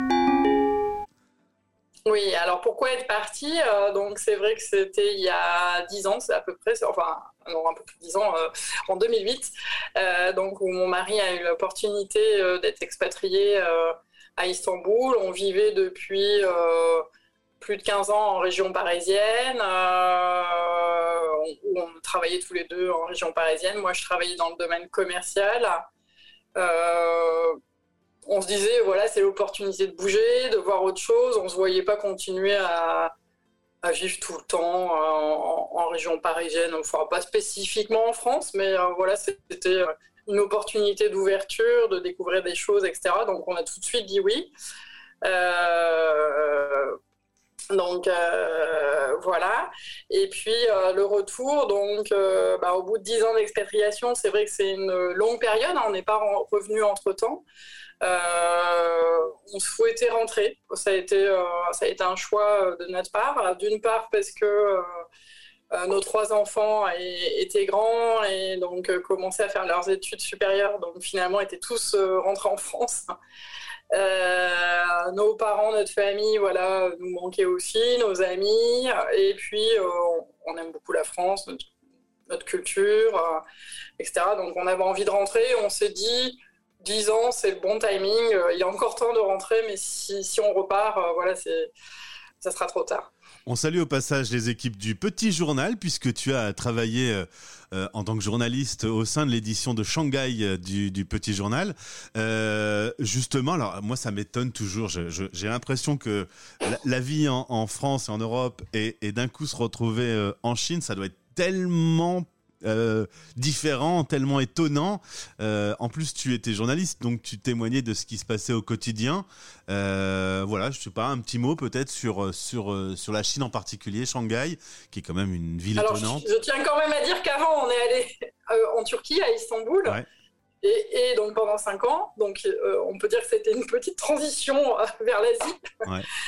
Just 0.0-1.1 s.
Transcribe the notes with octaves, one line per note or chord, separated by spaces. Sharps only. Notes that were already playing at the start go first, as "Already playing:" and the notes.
Already playing: C4
F4 G#5
C#4
G#4